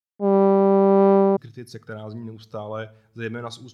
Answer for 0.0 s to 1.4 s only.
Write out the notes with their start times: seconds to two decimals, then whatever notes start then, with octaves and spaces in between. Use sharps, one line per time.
0.22 G3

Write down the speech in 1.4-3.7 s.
kritice, která zní neustále, zejména z úst